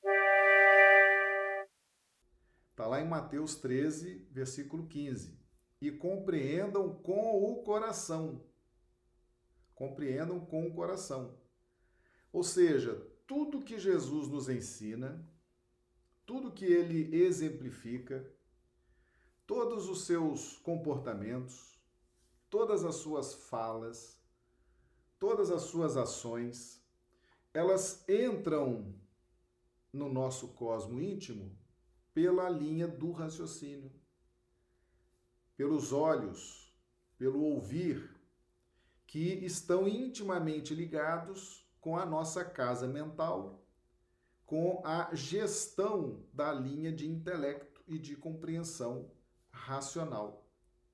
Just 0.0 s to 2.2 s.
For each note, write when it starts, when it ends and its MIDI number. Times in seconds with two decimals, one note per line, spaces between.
0.04 1.59 67
0.04 1.59 74
0.04 1.59 75